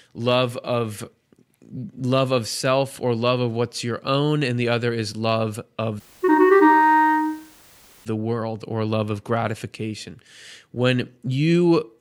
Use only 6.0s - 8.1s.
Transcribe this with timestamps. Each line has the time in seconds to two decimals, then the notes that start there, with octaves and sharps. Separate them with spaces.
6.23 F#4
6.28 D#4
6.39 F#4
6.51 G4
6.61 D#4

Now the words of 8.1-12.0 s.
the world or love of gratification. When you